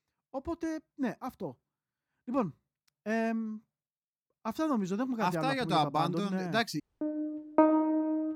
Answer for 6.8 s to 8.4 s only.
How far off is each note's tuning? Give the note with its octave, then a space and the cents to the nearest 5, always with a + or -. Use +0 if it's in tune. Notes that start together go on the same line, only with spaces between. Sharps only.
D#4 -40
D#4 +5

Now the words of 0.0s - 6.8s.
Οπότε, ναι, αυτό. Λοιπόν, εμ, αυτά νομίζω, δεν έχουμε κάτι Αυτά άλλο για να το πούμε Abandon. Abandon, ναι. Εντάξει,